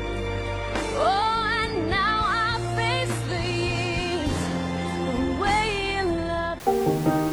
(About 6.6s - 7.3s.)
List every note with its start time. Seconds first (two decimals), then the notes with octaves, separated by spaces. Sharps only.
6.67 A#3 G4
6.86 D#3
7.06 D#3 D#4